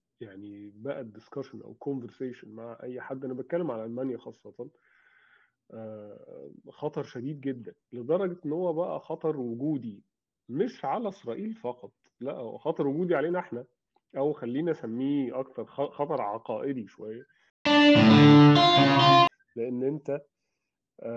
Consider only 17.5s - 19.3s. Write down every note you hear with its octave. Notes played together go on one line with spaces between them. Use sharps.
D4
A2
D3
F4
C#3
F4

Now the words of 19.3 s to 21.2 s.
لأن أنت